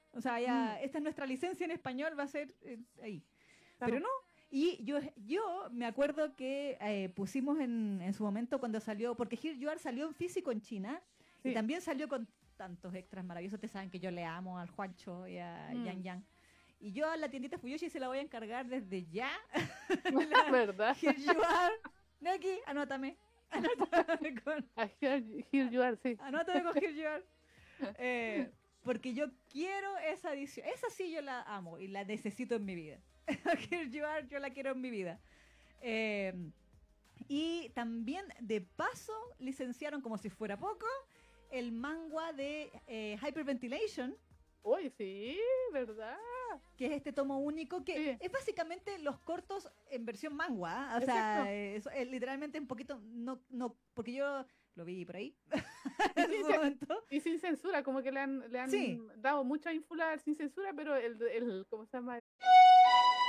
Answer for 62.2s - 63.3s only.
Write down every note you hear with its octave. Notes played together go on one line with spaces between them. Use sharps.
F#5
B5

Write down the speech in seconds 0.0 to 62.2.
o sea ya esta es nuestra licencia en español va a ser eh, ahí. Claro. pero no. Y yo yo me acuerdo que eh, pusimos en, en su momento cuando salió porque Here You Are salió en físico en China y también salió con tantos extras maravillosos. Ustedes saben que yo le amo al Juancho y a Mm. Yang Yang y yo a la tiendita Fuyoshi se la voy a encargar desde ya ¿Verdad? Here you are. Neki, anótame. Anótame con, A Here, here you are, sí. anótame con Here you are. Eh, porque yo quiero esa edición. Esa sí yo la amo y la necesito en mi vida. Here you are, yo la quiero en mi vida. Eh, y también, de paso, licenciaron, como si fuera poco, el manga de eh, Hyperventilation, Uy, sí, ¿verdad? que es este tomo único, que Sí. es básicamente los cortos en versión manga. ¿ah? O Exacto. sea, es, es literalmente un poquito, no, no, porque yo lo vi por ahí su sí. momento. Y sin censura, como que le han, le han Sí. dado mucha ínfula sin censura, pero el, el ¿cómo se llama?